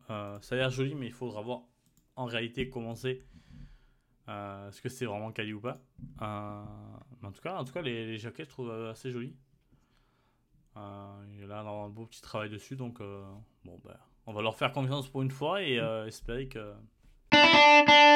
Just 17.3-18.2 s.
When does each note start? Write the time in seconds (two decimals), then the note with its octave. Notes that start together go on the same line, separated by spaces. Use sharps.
17.33 D4
17.44 E4
17.53 D4
17.88 D4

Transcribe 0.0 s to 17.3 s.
Euh, ça a l'air joli, mais il faudra voir en réalité comment c'est. Est-ce que c'est vraiment quali ou pas mais en tout cas, en tout cas les, les jaquettes, je trouve assez jolies. Euh, il y a là un beau petit travail dessus, donc euh, bon, bah, on va leur faire confiance pour une fois et euh, espérer que,